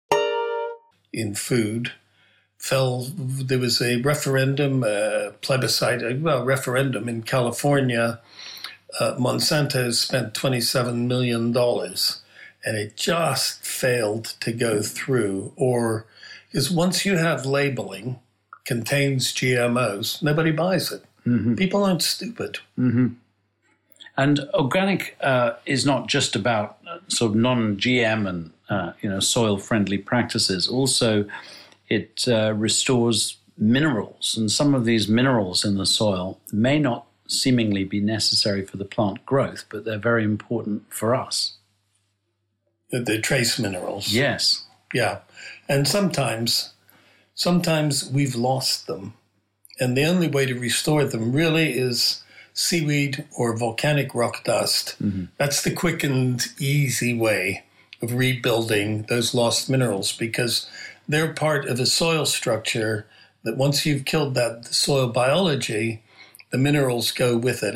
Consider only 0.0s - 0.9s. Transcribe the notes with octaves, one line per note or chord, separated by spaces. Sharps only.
G#4 A#4 D5 A#5